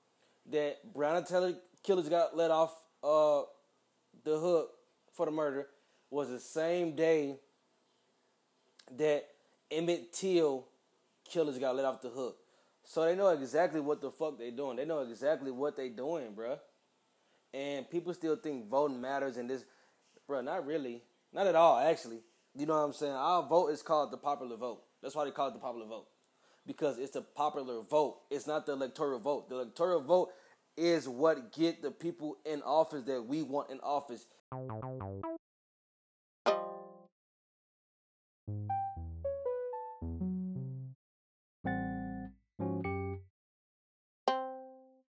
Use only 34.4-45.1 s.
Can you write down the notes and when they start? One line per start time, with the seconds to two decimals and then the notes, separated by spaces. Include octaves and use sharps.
34.52 C3
34.69 A2
34.82 C3
35.00 G2
35.23 E4
36.46 F3 G3 D#5
38.48 G#2
38.69 G5
38.96 E2
39.24 C#5
39.45 B4
39.73 A5
40.02 E2
40.20 F#3
40.55 C3
41.64 A1 G3 C4 F#5 A6
42.59 G#2 F3 C#4 F#4
42.84 F#2 G4 C#7
44.28 C4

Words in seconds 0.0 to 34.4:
that Breonna Taylor killers got let off uh, the hook for the murder was the same day that Emmett Till killers got let off the hook. So they know exactly what the fuck they doing. They know exactly what they doing, bruh. And people still think voting matters and this, bruh, not really. Not at all, actually. You know what I'm saying? Our vote is called the popular vote. That's why they call it the popular vote. Because it's the popular vote. It's not the electoral vote. The electoral vote is what get the people in office that we want in office.